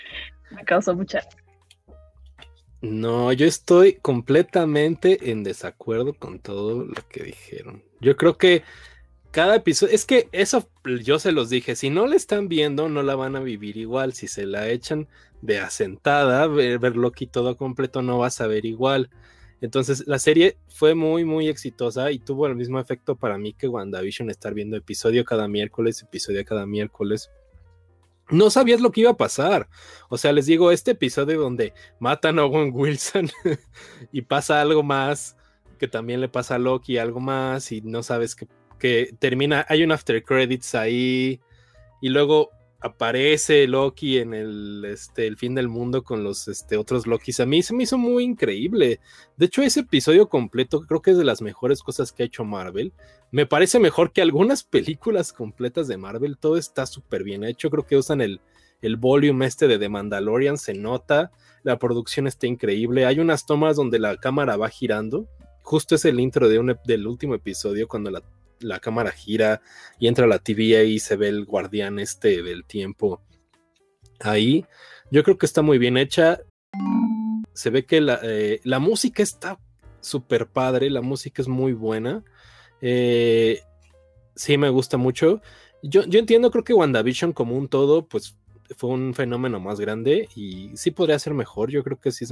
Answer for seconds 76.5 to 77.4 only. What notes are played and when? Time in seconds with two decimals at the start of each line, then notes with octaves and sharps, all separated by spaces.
76.74 G3
76.80 C#4
76.86 A#3
76.92 A3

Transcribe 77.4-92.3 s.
Se ve que la, eh, música está súper padre, la música es muy buena. Eh, sí, me gusta mucho. Yo, yo entiendo, creo que WandaVision como un todo, pues fue un fenómeno más grande y sí podría ser mejor, yo creo que sí es